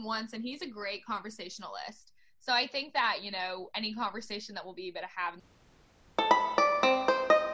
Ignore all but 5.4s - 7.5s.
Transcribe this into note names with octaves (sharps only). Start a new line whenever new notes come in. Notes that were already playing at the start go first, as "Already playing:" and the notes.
A4
B5
D5
C4
C5
D#5